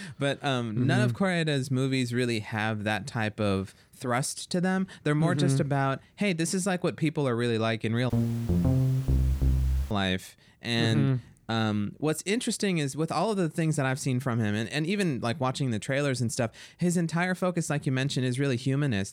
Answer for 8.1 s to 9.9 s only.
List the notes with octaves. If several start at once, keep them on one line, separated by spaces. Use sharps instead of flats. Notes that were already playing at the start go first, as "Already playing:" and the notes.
A#2
F2
C3
C2
C2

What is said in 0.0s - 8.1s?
But um, none of Koreeda's movies really have that type of thrust to them. They're more just about, hey, this is like what people are really like in real